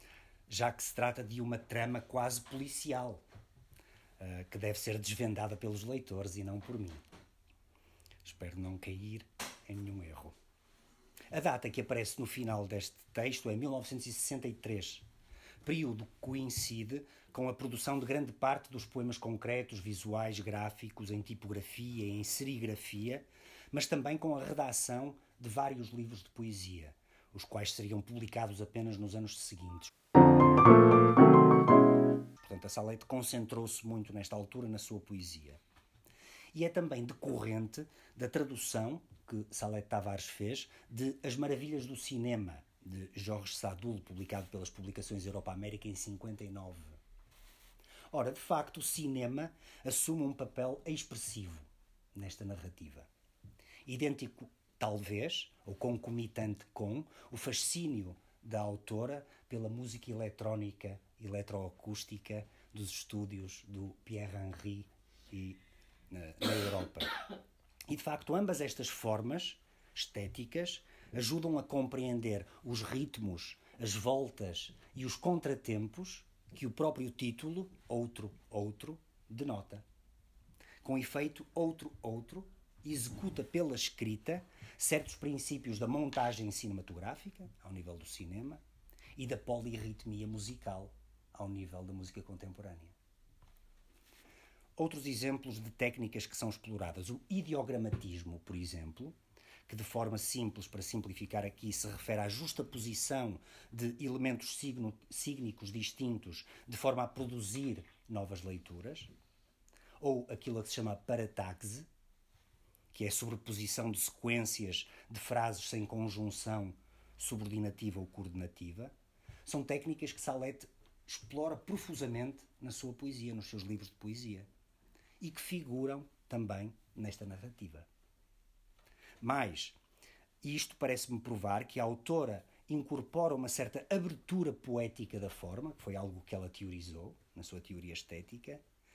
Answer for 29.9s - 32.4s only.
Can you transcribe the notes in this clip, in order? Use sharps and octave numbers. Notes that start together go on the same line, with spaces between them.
F2 D3 F3 A#5
C6
D6
A#2 F3 A3 C#6
D6
C3 D#3 F#3 A3 C#6
C6
C#6
B2 G#3 C#4 E4 C6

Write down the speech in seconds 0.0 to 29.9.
já que se trata de uma trama quase policial, uh, que deve ser desvendada pelos leitores e não por mim. Espero não cair em nenhum erro. A data que aparece no final deste texto é 1963, período que coincide com a produção de grande parte dos poemas concretos, visuais, gráficos, em tipografia em serigrafia, mas também com a redação de vários livros de poesia, os quais seriam publicados apenas nos anos seguintes.